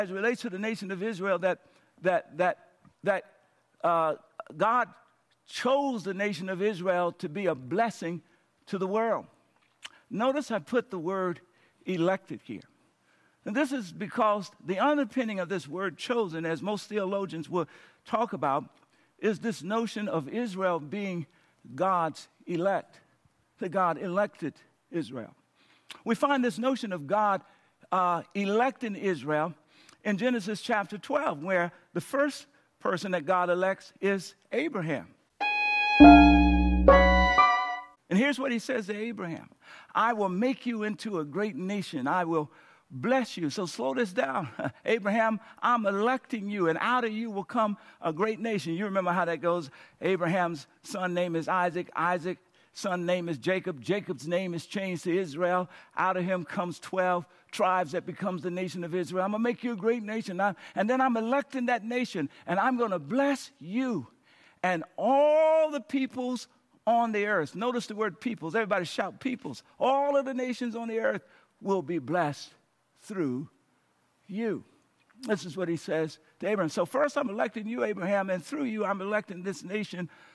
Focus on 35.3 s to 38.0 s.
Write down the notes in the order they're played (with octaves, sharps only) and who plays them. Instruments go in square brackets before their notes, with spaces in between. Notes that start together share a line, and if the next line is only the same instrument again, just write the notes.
[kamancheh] G#5
[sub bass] B1 [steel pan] D4 F5
[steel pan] C#5 [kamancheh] F#5 B5
[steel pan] D6